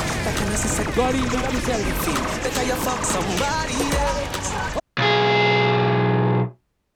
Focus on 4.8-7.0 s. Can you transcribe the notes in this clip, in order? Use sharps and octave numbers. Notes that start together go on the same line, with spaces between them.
B1 G#4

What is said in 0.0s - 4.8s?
Like can I say say Gori, big up yourself. Better you fuck somebody, yeah.